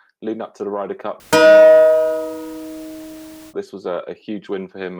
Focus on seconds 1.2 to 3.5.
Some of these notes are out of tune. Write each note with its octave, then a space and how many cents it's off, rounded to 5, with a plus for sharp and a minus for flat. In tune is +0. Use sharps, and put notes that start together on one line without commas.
D#4 +20 B4 -30